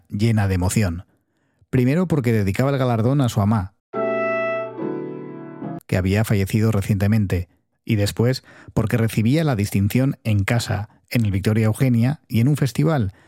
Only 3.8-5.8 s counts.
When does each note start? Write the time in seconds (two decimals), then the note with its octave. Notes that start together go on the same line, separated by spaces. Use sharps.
3.94 B2 A3 C#4 G4 E5
4.77 D3 F#3 B3 E4
5.62 C#3 E3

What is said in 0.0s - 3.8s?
llena de emoción. Primero porque dedicaba el galardón a su mamá,